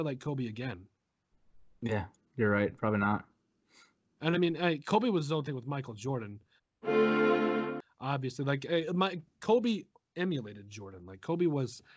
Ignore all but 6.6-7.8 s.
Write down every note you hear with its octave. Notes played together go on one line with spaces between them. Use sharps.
D3 A3 C4 F4 A4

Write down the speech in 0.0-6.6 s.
like kobe again. Yeah you're right probably not. And i mean I, kobe was his own thing with michael jordan